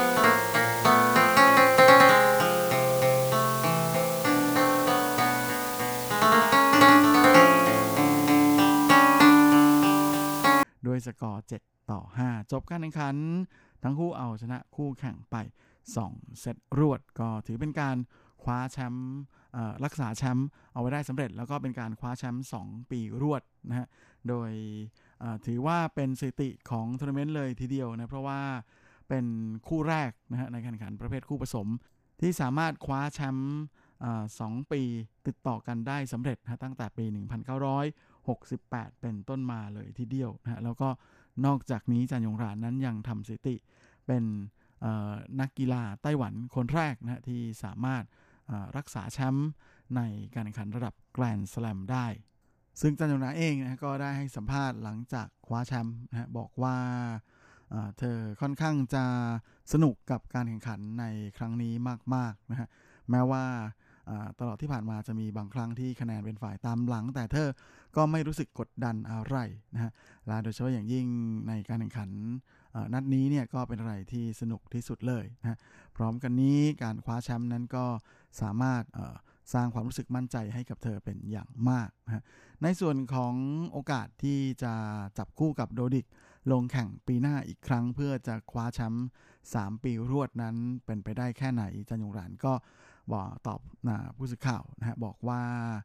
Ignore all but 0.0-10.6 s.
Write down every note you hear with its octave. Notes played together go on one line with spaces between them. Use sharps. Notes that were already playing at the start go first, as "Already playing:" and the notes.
Already playing: F3 G#3 B3
A3
A2 A#3
A#2 A#3
A3 B3
F3 C4
C#4
A#2
C4
C3 C4
C#4
C4
G#3
F3
C3
C3
A3
E3
C3
B2 D4
A3 C4
F#3 B3
B2 B3
B2
B2
G#3
A3
A#3
G#3
C#4
A2 D4
C#4
D4
A3
B3
C4
F3 C#4
A2
D3
D3
G3
G3 C#4
D3 D4
D3
G3
G3
D3 C#4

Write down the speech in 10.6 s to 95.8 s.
ด้วยสกอร์ 7 ต่อ 5 จบการแข่งขัน ทั้งคู่เอาชนะคู่แข่งไป 2 เซตรวดก็ถือเป็นการ คว้าแชมป์ รักษาแชมป์เอาไว้ได้สำเร็จ แล้วก็เป็นการคว้าแชมป์2 ปีรวดนะฮะ โดยถือว่าเป็นสถิติของทัวร์นาเมนต์เลยทีเดียวนะเพราะว่าเป็นคู่แรกนะฮะในการแข่งขันประเภทคู่ผสมที่สามารถคว้าแชมป์สองปีติดต่อกันได้สำเร็จนะตั้งแต่ปี 1968 เป็นต้นมาเลยทีเดียวนะแล้วก็ นอกจากนี้จันยงรานนั้นยังทำสถิติเป็นนักกีฬาไต้หวันคนแรกนะที่สามารถรักษาแชมป์ในการแข่งขันระดับแกรนด์สแลมได้ซึ่งจันยงราเองนะก็ได้ให้สัมภาษณ์หลังจากคว้าแชมป์นะบอกว่าเธอค่อนข้างจะสนุกกับการแข่งขันในครั้งนี้มากๆนะฮะแม้ว่าตลอดที่ผ่านมาจะมีบางครั้งที่คะแนนเป็นฝ่ายตามหลัง แต่เธอก็ไม่รู้สึกกดดันอะไรนะฮะและโดยเฉพาะอย่างยิ่งในการแข่งขันนัดนี้เนี่ยก็เป็นอะไรที่สนุกที่สุดเลยนะพร้อมกันนี้การคว้าแชมป์นั้นก็สามารถสร้างความรู้สึกมั่นใจให้กับเธอเป็นอย่างมากนะในส่วนของโอกาสที่จะจับคู่กับโดดิกลงแข่งปีหน้าอีกครั้งเพื่อจะคว้าแชมป์ 3 ปีรวดนั้นเป็นไปได้แค่ไหนจันยงรานก็ บอกตอบนะผู้สื่อข่าวนะฮะบอกว่า